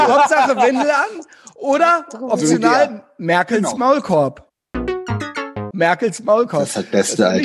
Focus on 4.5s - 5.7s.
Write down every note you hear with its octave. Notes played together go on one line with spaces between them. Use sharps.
A#1 B3
F#4
G#2 A#3 F6
D4 D#6 G#6 A#6 B6
C#4 A4 F6 C7
G#2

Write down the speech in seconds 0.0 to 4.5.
Hauptsache Windel an. Oder optional Merkels genau. Maulkorb.